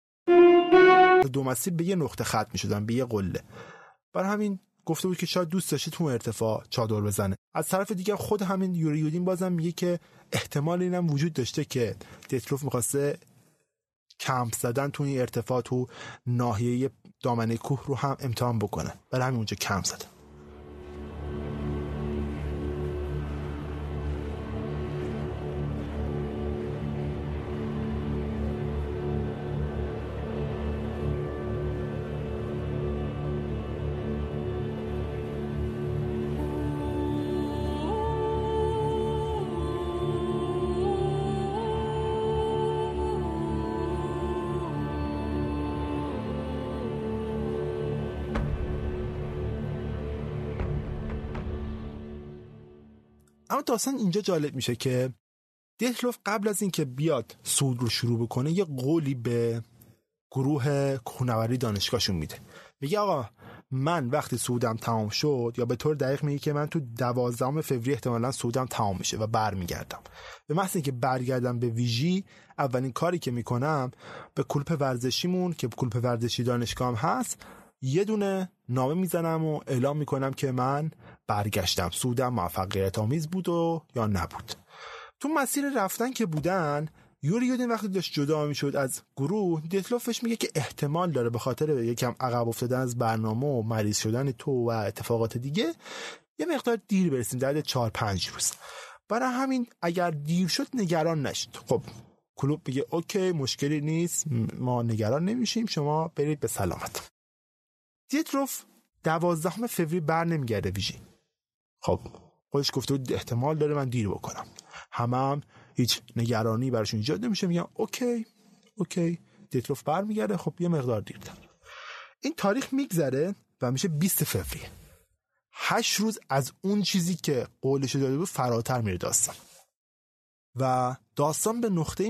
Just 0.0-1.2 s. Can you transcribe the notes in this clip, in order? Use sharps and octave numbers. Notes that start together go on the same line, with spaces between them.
F4
F#4